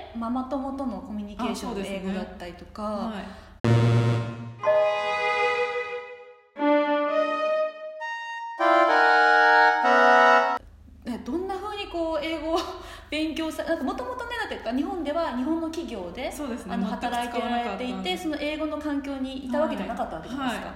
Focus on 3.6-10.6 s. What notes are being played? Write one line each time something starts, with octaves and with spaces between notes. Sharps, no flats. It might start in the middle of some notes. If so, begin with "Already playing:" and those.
A#2
G#4 B4 D#5 A5 C6
D4
D#5
A#5
E4 F4 D5 G5
D#4 A#4 F#5 G#5
B3 C#4 E5 F#5 A#5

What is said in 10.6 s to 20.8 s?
どんなふうにこう英語を勉強さもともとねだって日本では日本の企業で、ね、あの働いてられていてその英語の環境にいたわけじゃなかったわけじゃないですか、はい。